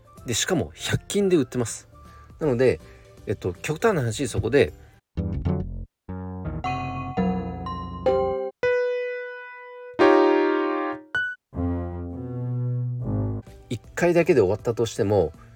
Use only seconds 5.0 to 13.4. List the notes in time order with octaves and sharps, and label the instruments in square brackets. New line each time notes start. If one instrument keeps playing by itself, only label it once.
[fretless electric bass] E2 G2
F1 C#2
F2 D3 F3 F#3
F1
[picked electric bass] F#2
A#1 E2 D#3
[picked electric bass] F#1 C3 [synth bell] F#5 C#6 D#7
[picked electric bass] B1 F2 [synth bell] F#3 A#4 F#5
[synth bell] C6
[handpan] G4 C5 [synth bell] G5
[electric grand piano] B4
D#4 F4 G4 C#5 A#5
F#6
[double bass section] F2
B2
G#1